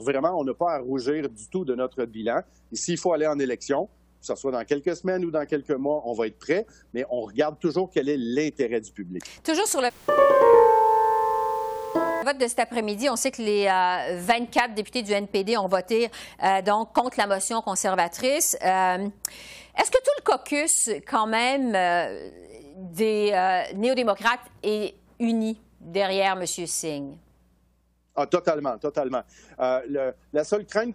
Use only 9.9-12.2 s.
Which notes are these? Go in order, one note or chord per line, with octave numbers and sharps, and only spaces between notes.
D5
C#5
C5
A#4
A4
E4